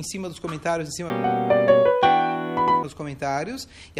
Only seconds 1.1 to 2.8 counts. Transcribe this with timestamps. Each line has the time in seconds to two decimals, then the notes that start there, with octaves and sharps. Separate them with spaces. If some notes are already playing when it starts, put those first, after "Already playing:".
Already playing: B2 G3 A#3 C#4 G4
1.24 F#5
1.50 D5
1.68 C#5
1.85 B4
2.03 E3 B3 D4 F#4 G5
2.57 B5
2.68 B5